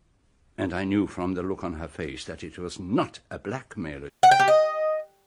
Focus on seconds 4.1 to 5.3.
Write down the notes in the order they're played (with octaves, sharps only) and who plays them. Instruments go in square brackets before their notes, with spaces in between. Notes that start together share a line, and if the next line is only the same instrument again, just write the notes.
[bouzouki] F#5
G5
G4
D#5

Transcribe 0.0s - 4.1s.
And I knew from the look on her face that it was not a blackmailer